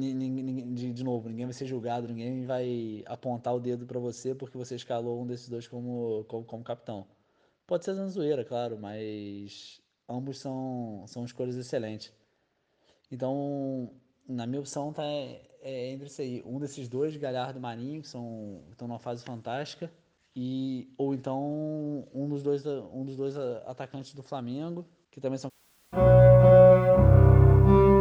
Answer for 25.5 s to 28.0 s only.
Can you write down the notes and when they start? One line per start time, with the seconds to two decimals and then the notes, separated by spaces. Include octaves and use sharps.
25.94 B1 F#3
26.40 F#3
26.93 C2 G2
27.66 G3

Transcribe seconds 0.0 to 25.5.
de, de novo, ninguém vai ser julgado, ninguém vai apontar o dedo para você porque você escalou um desses dois como, como, como capitão. Pode ser zoeira, claro, mas ambos são, são escolhas excelentes. Então, na minha opção tá é, é entre isso aí, um desses dois, Galhardo e Marinho, que são estão numa fase fantástica, e ou então um dos dois um dos dois atacantes do Flamengo, que também são